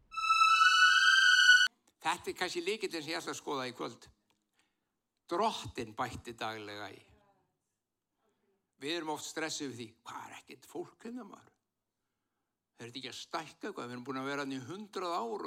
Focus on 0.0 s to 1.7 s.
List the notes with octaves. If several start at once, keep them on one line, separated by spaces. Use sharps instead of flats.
E6
F#6
G6
F#6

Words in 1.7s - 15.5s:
Þetta er kannski líkitinn sem ég ætla að skoða í kvöld. Drottin bætti daglega í. Við erum oft stressið við því, hvað er ekkert fólk hennar maður? Það er ekki að stækka eitthvað, við erum búin að vera hann í hundrað ár